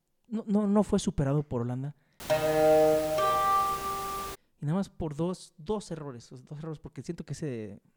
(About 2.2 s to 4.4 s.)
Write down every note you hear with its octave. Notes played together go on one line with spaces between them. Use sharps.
D#3
G4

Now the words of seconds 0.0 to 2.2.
no, no, no fue superado por Holanda.